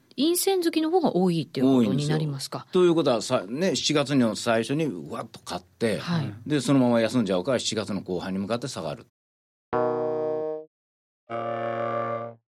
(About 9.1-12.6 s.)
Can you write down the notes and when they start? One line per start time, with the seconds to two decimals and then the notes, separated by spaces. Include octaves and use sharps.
9.73 B2 D#3
11.30 A#2 C#5 D5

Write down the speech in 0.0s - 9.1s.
陰線好きの方が多いっていうことになりますか？ということはさ、ね、7月の最初にわっと買って、はい、で、そのまま休んじゃうから7月の後半に向かって下がる。